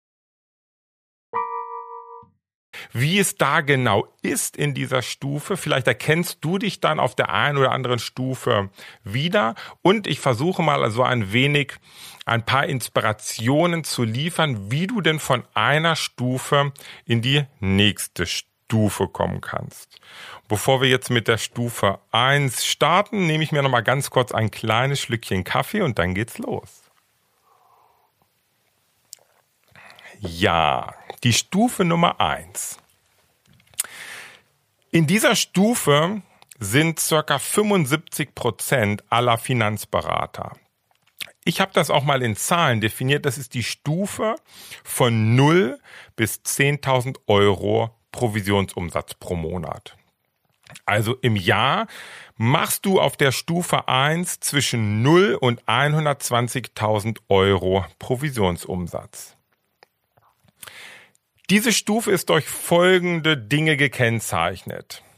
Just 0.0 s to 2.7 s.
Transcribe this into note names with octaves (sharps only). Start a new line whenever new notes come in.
A#4 A#5 B5 D6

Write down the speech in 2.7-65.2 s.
wie es da genau ist in dieser Stufe. Vielleicht erkennst du dich dann auf der einen oder anderen Stufe wieder. Und ich versuche mal so ein wenig ein paar Inspirationen zu liefern, wie du denn von einer Stufe in die nächste Stufe kommen kannst. Bevor wir jetzt mit der Stufe 1 starten, nehme ich mir noch mal ganz kurz ein kleines Schlückchen Kaffee und dann geht's los. Ja, die Stufe Nummer 1. In dieser Stufe sind circa 75 Prozent aller Finanzberater. Ich habe das auch mal in Zahlen definiert. Das ist die Stufe von 0 bis 10.000 Euro Provisionsumsatz pro Monat. Also im Jahr machst du auf der Stufe 1 zwischen 0 und 120.000 Euro Provisionsumsatz. Diese Stufe ist durch folgende Dinge gekennzeichnet.